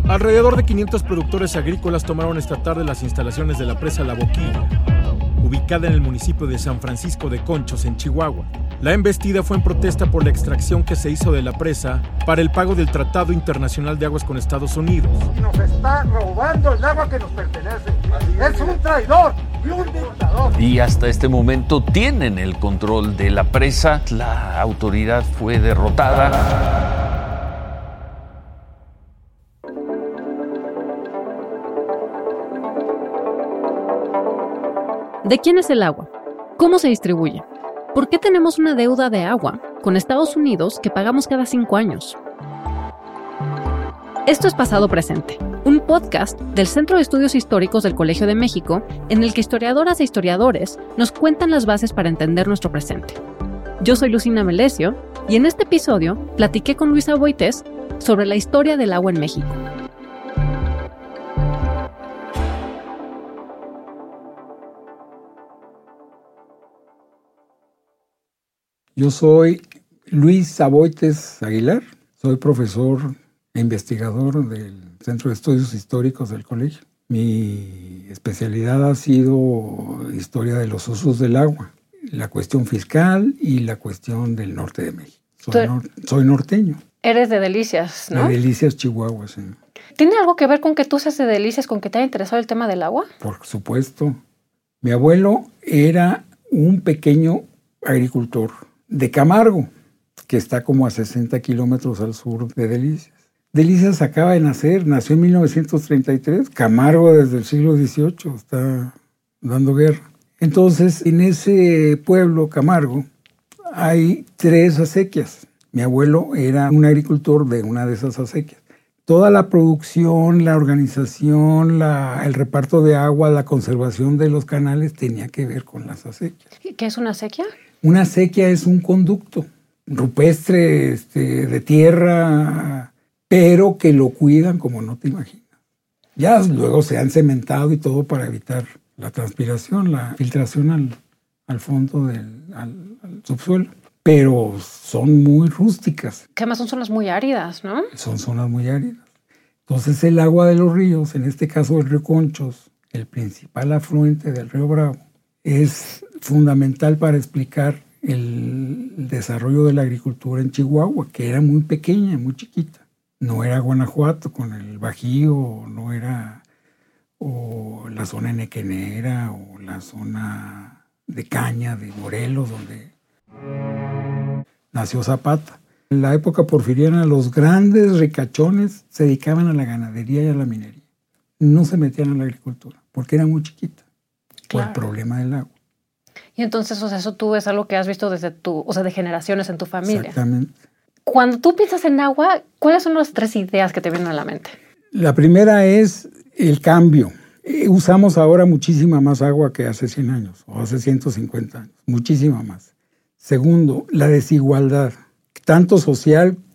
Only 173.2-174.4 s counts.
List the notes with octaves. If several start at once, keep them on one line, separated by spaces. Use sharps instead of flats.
A2 C#3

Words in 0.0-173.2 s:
Alrededor de 500 productores agrícolas tomaron esta tarde las instalaciones de la presa La Boquilla, ubicada en el municipio de San Francisco de Conchos, en Chihuahua. La embestida fue en protesta por la extracción que se hizo de la presa para el pago del Tratado Internacional de Aguas con Estados Unidos. Nos está robando el agua que nos pertenece. Es un traidor y hasta este momento tienen el control de la presa. La autoridad fue derrotada. ¿De quién es el agua? ¿Cómo se distribuye? ¿Por qué tenemos una deuda de agua con Estados Unidos que pagamos cada cinco años? Esto es Pasado Presente, un podcast del Centro de Estudios Históricos del Colegio de México en el que historiadoras e historiadores nos cuentan las bases para entender nuestro presente. Yo soy Lucina Melesio y en este episodio platiqué con Luisa Boites sobre la historia del agua en México. Yo soy Luis Saboites Aguilar, soy profesor e investigador del Centro de Estudios Históricos del colegio. Mi especialidad ha sido historia de los usos del agua, la cuestión fiscal y la cuestión del norte de México. Soy, nor soy norteño. Eres de Delicias, ¿no? De Delicias, Chihuahua, sí. ¿Tiene algo que ver con que tú seas de Delicias, con que te haya interesado el tema del agua? Por supuesto. Mi abuelo era un pequeño agricultor de Camargo, que está como a 60 kilómetros al sur de Delicias. Delicias acaba de nacer, nació en 1933, Camargo desde el siglo XVIII está dando guerra. Entonces, en ese pueblo, Camargo, hay tres acequias. Mi abuelo era un agricultor de una de esas acequias. Toda la producción, la organización, la, el reparto de agua, la conservación de los canales tenía que ver con las acequias. ¿Qué es una acequia? Una acequia es un conducto rupestre este, de tierra, pero que lo cuidan como no te imaginas. Ya luego se han cementado y todo para evitar la transpiración, la filtración al, al fondo del al, al subsuelo. Pero son muy rústicas. Que además son zonas muy áridas, ¿no? Son zonas muy áridas. Entonces el agua de los ríos, en este caso el río Conchos, el principal afluente del río Bravo, es fundamental para explicar el desarrollo de la agricultura en Chihuahua, que era muy pequeña, muy chiquita. No era Guanajuato con el Bajío, no era o la zona nequenera o la zona de Caña de Morelos, donde